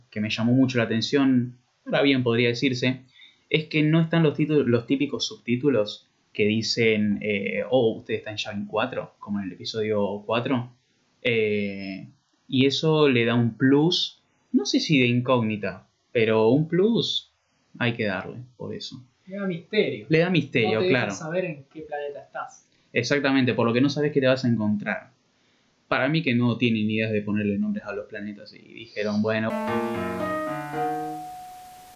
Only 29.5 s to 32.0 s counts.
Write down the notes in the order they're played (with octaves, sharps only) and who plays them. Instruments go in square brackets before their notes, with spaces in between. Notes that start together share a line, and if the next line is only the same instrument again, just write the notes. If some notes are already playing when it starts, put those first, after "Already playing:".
Already playing: [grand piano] A3 [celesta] D#5
[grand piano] A#2
F#2
D#4
D3
[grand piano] D#3 [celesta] F#5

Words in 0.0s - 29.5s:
me llamó mucho la atención, ahora bien podría decirse, es que no están los, títulos, los típicos subtítulos que dicen, eh, oh, usted está en Yavin 4, como en el episodio 4. Eh, y eso le da un plus, no sé si de incógnita, pero un plus hay que darle por eso. Le da misterio. Le da misterio, no claro. saber en qué planeta estás. Exactamente, por lo que no sabes qué te vas a encontrar para mí que no tienen ideas de ponerle nombres a los planetas y dijeron, bueno,